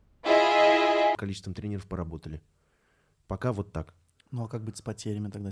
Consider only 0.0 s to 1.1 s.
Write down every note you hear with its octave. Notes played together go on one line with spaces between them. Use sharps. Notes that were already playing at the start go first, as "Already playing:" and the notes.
E4 F4 G#4 D#5 E5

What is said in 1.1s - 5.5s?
количеством тренеров поработали. Пока вот так. Ну а как быть с потерями тогда